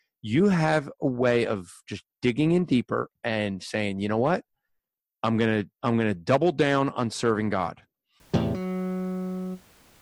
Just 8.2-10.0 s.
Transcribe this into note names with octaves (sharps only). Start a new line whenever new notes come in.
E2 A2 C3
F#3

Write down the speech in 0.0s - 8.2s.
you have a way of just digging in deeper and saying, you know what, I'm gonna I'm gonna double down on serving God.